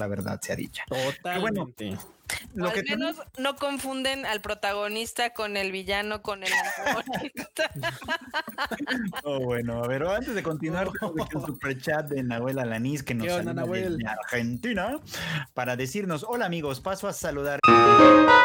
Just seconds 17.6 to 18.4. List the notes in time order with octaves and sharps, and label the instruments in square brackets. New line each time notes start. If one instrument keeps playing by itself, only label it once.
[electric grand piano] A#2 E7 [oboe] D#6
[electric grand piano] G#4
D#4 C5 C#5
[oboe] B4 [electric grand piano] A#5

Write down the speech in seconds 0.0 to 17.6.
la verdad sea dicha. Totalmente. O Lo al que menos no confunden al protagonista con el villano, con el antagonista. Oh, bueno, a ver, antes de continuar, tenemos aquí un super chat de Nahuel Alanís que nos ¿Qué onda, saluda Nahuel? desde Argentina para decirnos: Hola amigos, paso a saludar.